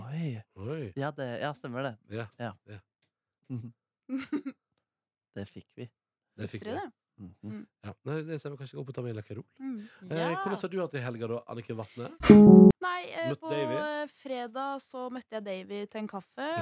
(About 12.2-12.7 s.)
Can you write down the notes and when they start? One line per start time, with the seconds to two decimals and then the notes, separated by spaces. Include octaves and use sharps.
12.30 G#3
12.46 F#3